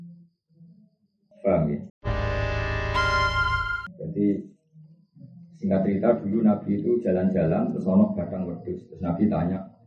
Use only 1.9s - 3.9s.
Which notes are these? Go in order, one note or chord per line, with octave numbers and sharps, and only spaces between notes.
D1 G#1 G3 G#3 D4
C6 F6